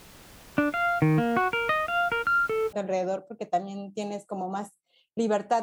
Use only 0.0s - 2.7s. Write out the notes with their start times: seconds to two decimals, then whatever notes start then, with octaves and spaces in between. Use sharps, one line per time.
0.58 D4
0.74 F5
1.02 D#3
1.18 A#3
1.37 F#4
1.53 A#4
1.69 D#5
1.88 F5
2.12 A#4
2.27 F6
2.49 A4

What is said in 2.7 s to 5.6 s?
tu alrededor porque también tienes como más libertad